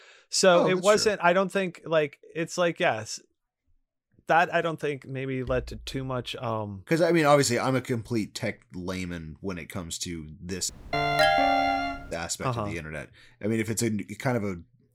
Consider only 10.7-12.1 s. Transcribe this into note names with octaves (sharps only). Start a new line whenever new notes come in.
D3 F5
D#5 G5 F6 G#6 C7 E7 G7
C#4 D5